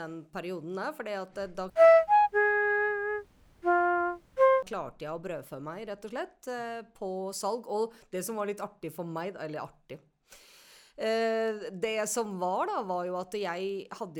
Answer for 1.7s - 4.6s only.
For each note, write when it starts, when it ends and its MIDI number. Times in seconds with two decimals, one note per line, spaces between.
1.77 1.97 76
2.09 2.25 80
2.33 3.17 68
3.64 4.09 65
4.38 4.55 72